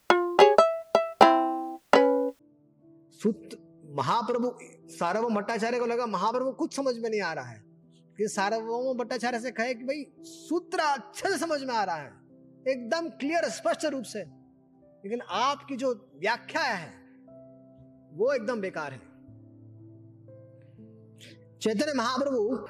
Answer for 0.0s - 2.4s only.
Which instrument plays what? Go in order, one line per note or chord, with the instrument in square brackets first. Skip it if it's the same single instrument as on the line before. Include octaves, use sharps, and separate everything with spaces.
[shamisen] F4
G4 G#4 C#5
E5
E5
C4 E4
C#4 B4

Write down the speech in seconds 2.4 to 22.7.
सूत्र महाप्रभु, सार्वभौम भट्टाचार्य को लगा, महाप्रभु कुछ समझ में नहीं आ रहा है। लेकिन सार्वभौम भट्टाचार्य से कहे कि भाई, सूत्र अच्छे से समझ में आ रहा है, एकदम क्लियर स्पष्ट रूप से। लेकिन आपकी जो व्याख्या है, वो एकदम बेकार है। चैतन्य महाप्रभु,